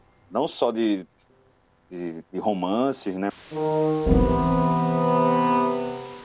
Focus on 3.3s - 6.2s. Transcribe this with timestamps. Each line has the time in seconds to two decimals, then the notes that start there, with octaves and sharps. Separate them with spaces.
3.51 D#3
4.06 C3 E3 B3 C4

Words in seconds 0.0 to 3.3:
não só de de, de romances, né?